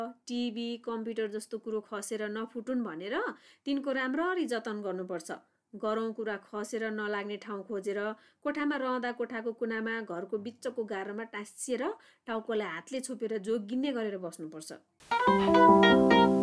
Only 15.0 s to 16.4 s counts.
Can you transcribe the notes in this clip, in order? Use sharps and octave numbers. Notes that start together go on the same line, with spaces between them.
A#4
B4
G3 C5
E4
B4
G3
A#4
C4
G3 A#4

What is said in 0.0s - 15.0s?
टिभी कम्प्युटर जस्तो कुरो खसेर नफुटुन् भनेर तिनको राम्ररी जतन गर्नुपर्छ। गरौँ कुरा खसेर नलाग्ने ठाउँ खोजेर कोठामा रहँदा कोठाको कुनामा घरको बिचको गाह्रोमा टाँसिएर टाउकोलाई हातले छोपेर जोगिन्ने गरेर बस्नुपर्छ।